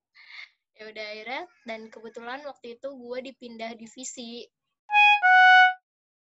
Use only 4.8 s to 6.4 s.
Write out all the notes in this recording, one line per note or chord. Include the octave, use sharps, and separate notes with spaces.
G#5
F#5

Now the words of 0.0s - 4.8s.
ya udah akhirnya dan kebetulan waktu itu gue dipindah divisi